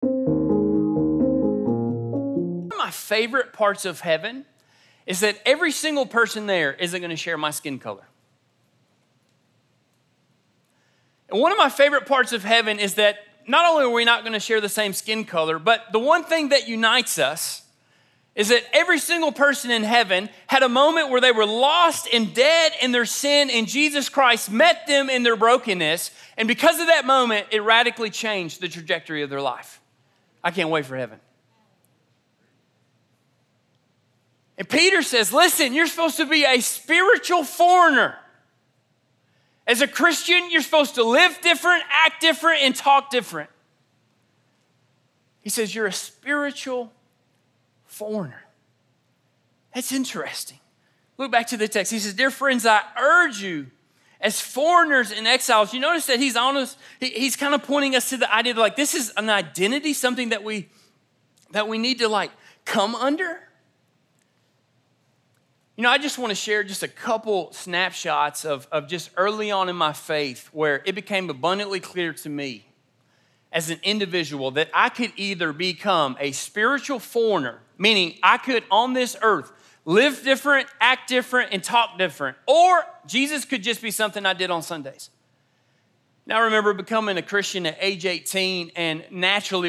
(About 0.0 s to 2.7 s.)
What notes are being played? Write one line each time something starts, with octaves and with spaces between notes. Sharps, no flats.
C4
D#2
G#3
D#3
D#2
C4
G#3
A#2
A#2
C#4
F3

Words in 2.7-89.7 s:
of my favorite parts of heaven is that every single person there isn't going to share my skin color. And one of my favorite parts of heaven is that not only are we not going to share the same skin color, but the one thing that unites us is that every single person in heaven had a moment where they were lost and dead in their sin, and Jesus Christ met them in their brokenness. And because of that moment, it radically changed the trajectory of their life. I can't wait for heaven. And Peter says, Listen, you're supposed to be a spiritual foreigner. As a Christian, you're supposed to live different, act different, and talk different. He says, You're a spiritual foreigner. That's interesting. Look back to the text. He says, Dear friends, I urge you as foreigners and exiles. You notice that he's honest, he's kind of pointing us to the idea that like this is an identity, something that we that we need to like come under. You know, I just want to share just a couple snapshots of, of just early on in my faith where it became abundantly clear to me as an individual that I could either become a spiritual foreigner, meaning I could on this earth live different, act different, and talk different, or Jesus could just be something I did on Sundays. Now, I remember becoming a Christian at age 18, and naturally,